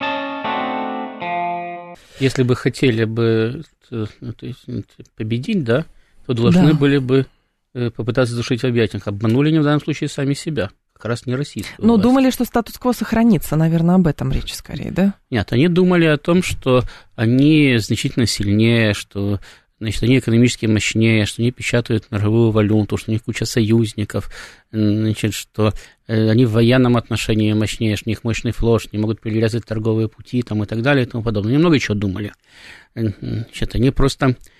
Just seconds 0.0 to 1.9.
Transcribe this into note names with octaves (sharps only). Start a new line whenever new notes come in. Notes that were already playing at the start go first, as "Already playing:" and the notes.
C#4 D#5 A5
A3 C4 D4 D#4 F#4
F3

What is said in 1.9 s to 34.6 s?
если бы хотели бы ну, то есть, победить, да, то должны Да. были бы э, попытаться задушить в объятиях. Обманули они в данном случае сами себя. Как раз не российскую Ну, власть. думали, что статус-кво сохранится, наверное, об этом речь скорее, да? Нет, они думали о том, что они значительно сильнее, что значит, они экономически мощнее, что они печатают мировую валюту, что у них куча союзников, значит, что э, они в военном отношении мощнее, что у них мощный флот, что они могут перерезать торговые пути там, и так далее и тому подобное. Они много чего думали. Э, Значит, они просто